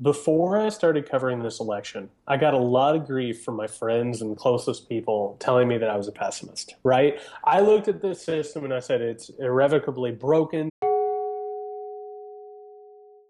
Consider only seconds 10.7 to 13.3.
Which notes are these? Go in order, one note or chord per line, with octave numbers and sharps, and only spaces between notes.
G#4 F#5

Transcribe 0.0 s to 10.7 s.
Before I started covering this election, I got a lot of grief from my friends and closest people telling me that I was a pessimist, right? I looked at this system and I said, it's irrevocably broken.